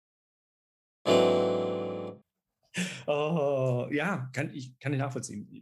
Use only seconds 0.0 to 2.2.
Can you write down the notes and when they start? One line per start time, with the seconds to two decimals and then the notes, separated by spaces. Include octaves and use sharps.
1.06 G#2 D3 E3 F#3 A#3 C4